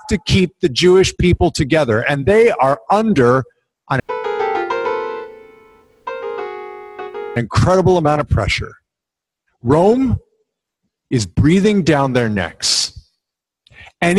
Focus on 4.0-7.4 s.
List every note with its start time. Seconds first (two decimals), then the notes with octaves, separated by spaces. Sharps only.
4.09 A4 B4
4.24 G#4 A#4
4.39 G4 A4
4.55 F4 G4
4.70 A#4 C5
4.85 A4 B4
6.07 A#4 C5
6.22 G#4 A#4
6.38 F#4 G#4
6.99 F#4 G#4
7.14 G#4 A#4